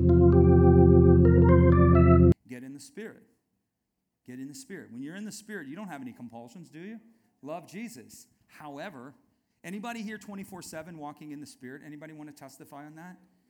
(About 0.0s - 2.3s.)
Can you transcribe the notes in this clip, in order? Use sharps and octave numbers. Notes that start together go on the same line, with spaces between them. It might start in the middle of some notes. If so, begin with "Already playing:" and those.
Already playing: E2 C3 F3
F4
G4
A#4
A#4
C5
D5
E5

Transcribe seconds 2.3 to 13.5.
Get in the spirit. Get in the spirit. When you're in the spirit, you don't have any compulsions, do you? Love Jesus. However, anybody here 24/7 walking in the spirit? Anybody want to testify on that?